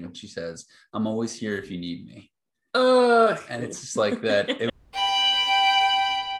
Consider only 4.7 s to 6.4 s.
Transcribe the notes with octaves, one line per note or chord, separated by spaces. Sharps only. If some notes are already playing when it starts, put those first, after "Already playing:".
G5 B5